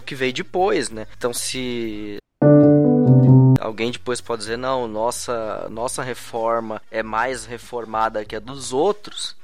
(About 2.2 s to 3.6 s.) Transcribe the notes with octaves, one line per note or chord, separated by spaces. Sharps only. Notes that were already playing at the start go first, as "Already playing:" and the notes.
D3 D4
D3
B3
C3
C3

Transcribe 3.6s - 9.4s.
alguém depois pode dizer, não, nossa, nossa reforma é mais reformada que a dos outros,